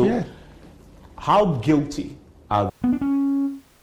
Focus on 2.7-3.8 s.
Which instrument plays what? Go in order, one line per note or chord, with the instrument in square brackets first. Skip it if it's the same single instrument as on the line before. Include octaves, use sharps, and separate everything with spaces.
[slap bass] B3
D4
C#4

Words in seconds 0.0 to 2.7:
Yes. how guilty are